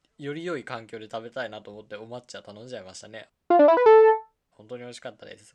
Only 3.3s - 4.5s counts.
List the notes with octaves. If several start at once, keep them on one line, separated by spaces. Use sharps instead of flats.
F4
D4
E4
B4
A4